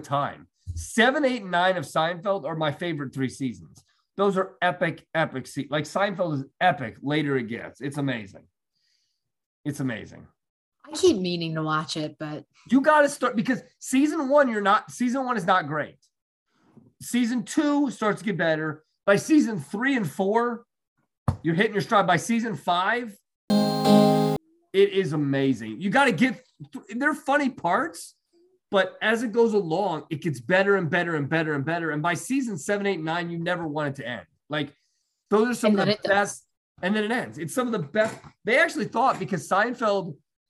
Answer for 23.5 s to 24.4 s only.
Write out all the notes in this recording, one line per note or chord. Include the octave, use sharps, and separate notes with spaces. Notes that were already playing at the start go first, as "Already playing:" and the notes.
Already playing: D#3 G#3 C4 C5
D#3 G#3 C4